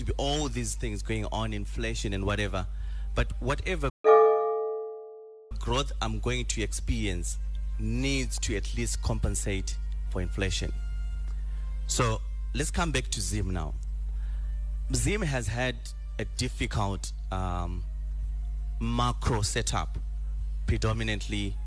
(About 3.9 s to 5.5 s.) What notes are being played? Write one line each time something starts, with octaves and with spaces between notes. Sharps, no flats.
A4 D#5 F5 G#5 D6